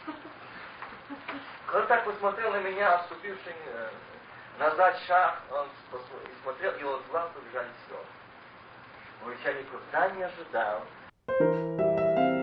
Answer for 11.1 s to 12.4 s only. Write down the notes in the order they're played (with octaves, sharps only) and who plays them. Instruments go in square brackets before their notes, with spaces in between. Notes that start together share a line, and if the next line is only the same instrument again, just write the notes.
[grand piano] C5
E3 A#4
G3 E5
E5
C4 F5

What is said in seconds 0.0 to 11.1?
Когда так посмотрел на меня, отступивший э, назад шаг, он смотрел, и его глаз побежали слезы. Он я никогда не ожидал